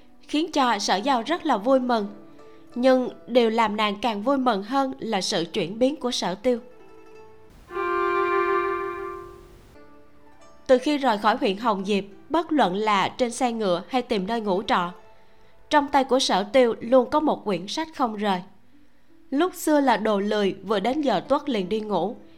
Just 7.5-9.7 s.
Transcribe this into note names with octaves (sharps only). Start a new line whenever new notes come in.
F4 G4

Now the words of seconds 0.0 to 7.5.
khiến cho sở giao rất là vui mừng. Nhưng điều làm nàng càng vui mừng hơn là sự chuyển biến của sở tiêu.